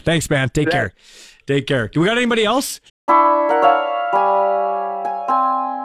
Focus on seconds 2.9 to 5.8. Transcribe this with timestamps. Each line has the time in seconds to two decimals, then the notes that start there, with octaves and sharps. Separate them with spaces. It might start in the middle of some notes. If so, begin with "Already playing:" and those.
3.08 D4 E4 G5 C#6
3.49 A#4 F#5
3.62 C#5 E5 F5 A5
4.13 G3 G#5
5.05 G#5
5.28 C4 G#5